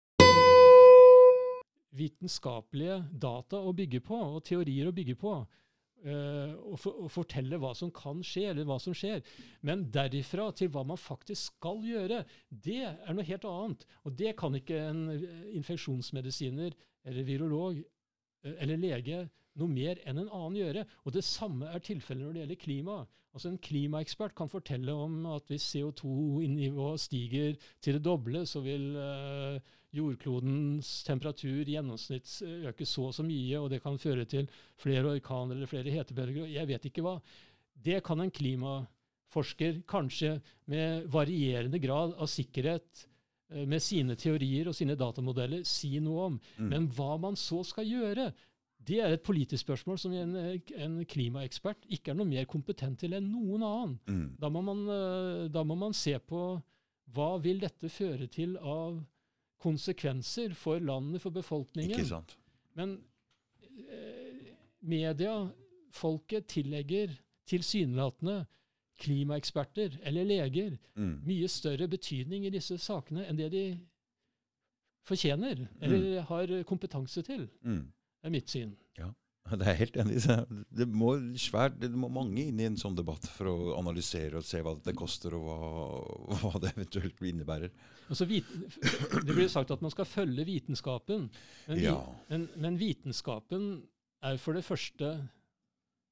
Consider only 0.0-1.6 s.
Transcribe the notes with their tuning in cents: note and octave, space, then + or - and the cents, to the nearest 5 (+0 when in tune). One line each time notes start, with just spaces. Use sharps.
B4 +30